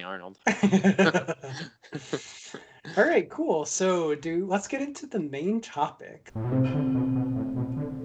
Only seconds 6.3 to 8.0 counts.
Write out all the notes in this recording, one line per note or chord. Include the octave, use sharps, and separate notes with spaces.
A2
B2
C3 C4
D3
B2
B2
A2
B2
D3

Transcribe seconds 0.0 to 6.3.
Arnold. all right, cool. So, do let's get into the main topic.